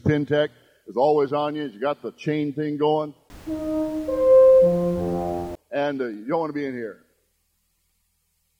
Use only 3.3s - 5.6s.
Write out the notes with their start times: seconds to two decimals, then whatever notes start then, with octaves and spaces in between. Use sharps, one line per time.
3.47 D#4
4.09 C5
4.62 F3
4.97 F2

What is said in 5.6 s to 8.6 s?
and uh, you don't want to be in here.